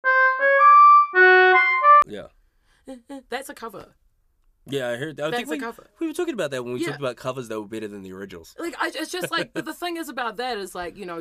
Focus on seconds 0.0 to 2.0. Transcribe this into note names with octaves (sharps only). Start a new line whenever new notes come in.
C5
C#5
D6
F#4
C6
D5